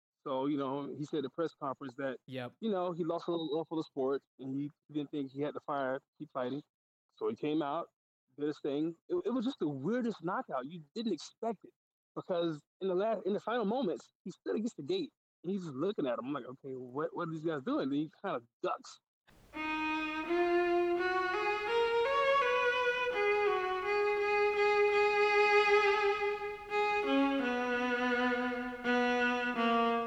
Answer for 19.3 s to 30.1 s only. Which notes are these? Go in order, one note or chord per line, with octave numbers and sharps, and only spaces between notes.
D#4
F4
F#4
G#4
A#4
C#5
B4
G#4
F#4
G#4
G#4
G#4
G#4
G#4
C#4
B3
B3
A#3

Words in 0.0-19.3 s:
So you know, he said at the press conference that Yep. you know he lost a little love for the sport, and he didn't think he had to fire, keep fighting. So he came out, did his thing. It, it was just the weirdest knockout. You didn't expect it because in the last, in the final moments, he stood against the gate and he's just looking at him. I'm like, okay, what what are these guys doing? And he kind of ducks